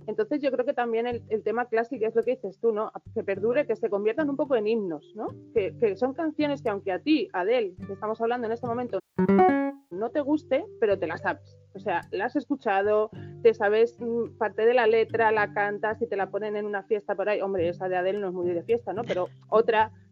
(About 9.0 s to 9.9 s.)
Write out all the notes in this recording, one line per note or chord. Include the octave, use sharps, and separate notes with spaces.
F#3
G3
F#4
C#4